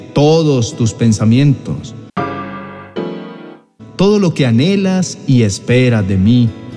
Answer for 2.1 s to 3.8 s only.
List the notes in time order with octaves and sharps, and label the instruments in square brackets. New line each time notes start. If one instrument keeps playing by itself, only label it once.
[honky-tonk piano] G1 C#3 E3 G3 F5 D6
D#3 F3 G3 A3 B3 C#4